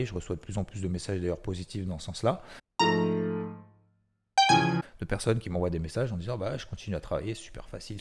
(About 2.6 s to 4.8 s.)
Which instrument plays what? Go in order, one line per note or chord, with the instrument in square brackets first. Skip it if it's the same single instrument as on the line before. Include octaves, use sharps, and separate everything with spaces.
[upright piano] G#2 F3 A3 [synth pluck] A#5
[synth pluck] G5
[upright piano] E2 C#3 F3 [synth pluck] G#5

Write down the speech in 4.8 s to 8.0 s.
de personnes qui m'envoient des messages en disant bah je continue à travailler, super facile,